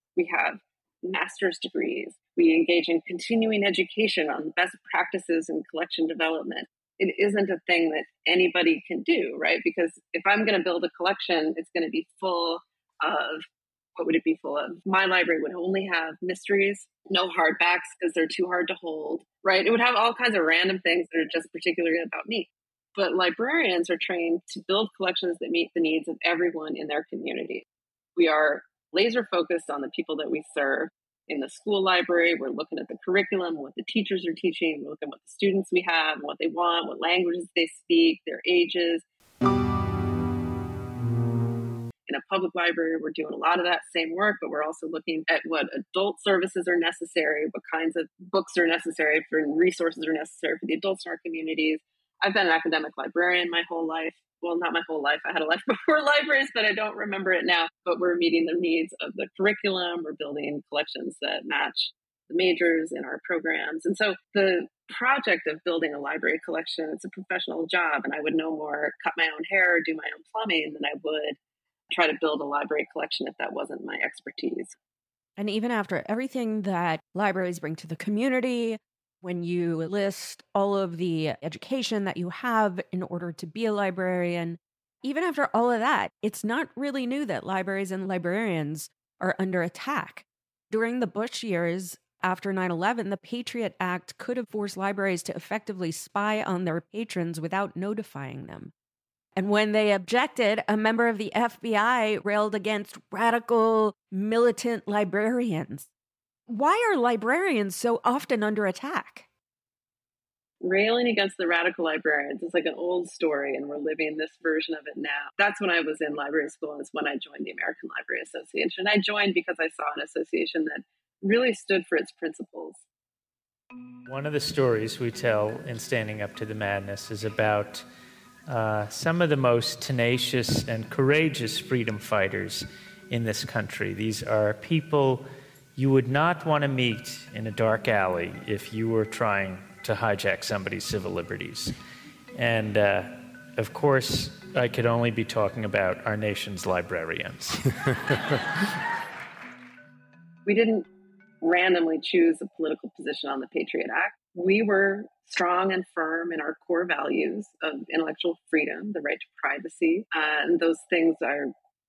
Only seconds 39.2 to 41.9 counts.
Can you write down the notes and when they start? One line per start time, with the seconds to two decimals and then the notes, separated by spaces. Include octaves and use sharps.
39.41 E2 G2 B2 G3 D6
40.96 A#2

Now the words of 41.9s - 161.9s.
in a public library, we're doing a lot of that same work, but we're also looking at what adult services are necessary, what kinds of books are necessary for resources are necessary for the adults in our communities. I've been an academic librarian my whole life. Well, not my whole life. I had a life before libraries, but I don't remember it now. But we're meeting the needs of the curriculum. We're building collections that match the majors in our programs. And so the project of building a library collection, it's a professional job. And I would no more cut my own hair, or do my own plumbing than I would try to build a library collection if that wasn't my expertise. And even after everything that libraries bring to the community, when you list all of the education that you have in order to be a librarian, even after all of that, it's not really new that libraries and librarians are under attack. During the Bush years after 9 11, the Patriot Act could have forced libraries to effectively spy on their patrons without notifying them. And when they objected, a member of the FBI railed against radical militant librarians. Why are librarians so often under attack? Railing against the radical librarians is like an old story, and we're living this version of it now. That's when I was in library school, and it's when I joined the American Library Association. I joined because I saw an association that really stood for its principles. One of the stories we tell in Standing Up to the Madness is about uh, some of the most tenacious and courageous freedom fighters in this country. These are people you would not want to meet in a dark alley if you were trying to hijack somebody's civil liberties. And uh, of course, I could only be talking about our nation's librarians. we didn't randomly choose a political position on the Patriot Act. We were strong and firm in our core values of intellectual freedom, the right to privacy. Uh, and those things are